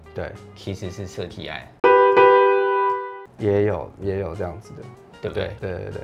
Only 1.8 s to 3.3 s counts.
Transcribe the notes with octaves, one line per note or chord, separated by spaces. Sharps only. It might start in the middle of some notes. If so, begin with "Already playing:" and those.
G4 B4
G4 B4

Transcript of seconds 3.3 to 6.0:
也有也有这样子的，对不对？对对对。